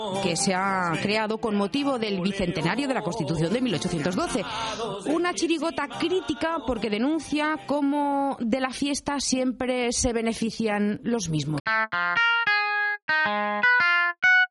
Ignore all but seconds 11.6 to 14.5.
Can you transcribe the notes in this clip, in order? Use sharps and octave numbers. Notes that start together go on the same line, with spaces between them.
A3
F3
A#4
G#4
D#4
G#3
B4
F4
F#5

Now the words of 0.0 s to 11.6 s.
que se ha creado con motivo del bicentenario de la Constitución de 1812. Una chirigota crítica porque denuncia cómo de la fiesta siempre se benefician los mismos.